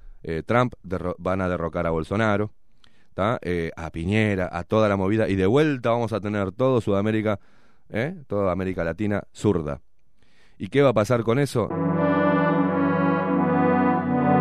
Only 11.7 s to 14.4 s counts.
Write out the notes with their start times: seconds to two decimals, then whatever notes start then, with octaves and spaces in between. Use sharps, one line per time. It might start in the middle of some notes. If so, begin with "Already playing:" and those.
Already playing: F#2 E3
11.85 D4
12.56 C#4
13.27 B3
13.98 F#2 D3 F#3 B3